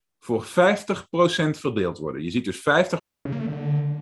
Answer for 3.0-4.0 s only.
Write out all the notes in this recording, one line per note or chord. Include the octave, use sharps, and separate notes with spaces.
C#3
A#3
A3
D3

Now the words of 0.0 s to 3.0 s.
voor 50% verdeeld worden. Je ziet dus 50%